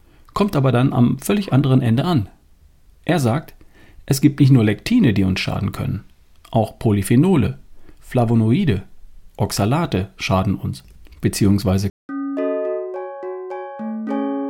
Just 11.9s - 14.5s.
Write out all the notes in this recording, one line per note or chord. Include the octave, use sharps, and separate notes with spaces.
C#4
F#4 A4 D#5
F#4
C#5 G#5
F#4
C#5 G#5
A3
C#4 G#4 C#5 G#5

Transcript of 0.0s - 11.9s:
kommt aber dann am völlig anderen Ende an. Er sagt, es gibt nicht nur Lektine, die uns schaden können, auch Polyphenole, Flavonoide, Oxalate schaden uns bzw.